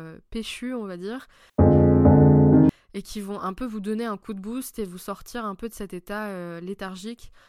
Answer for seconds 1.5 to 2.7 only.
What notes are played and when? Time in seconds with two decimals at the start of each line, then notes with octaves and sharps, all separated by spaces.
1.58 F2 D3 G#3
2.05 F2 D3 G#3
2.51 C3 D#3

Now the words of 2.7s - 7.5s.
et qui vont un peu vous donner un coup de boost et vous sortir un peu de cet état léthargique